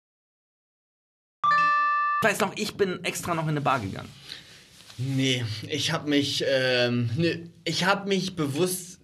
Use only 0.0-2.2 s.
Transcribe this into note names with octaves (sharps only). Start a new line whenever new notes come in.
D6
A6
E7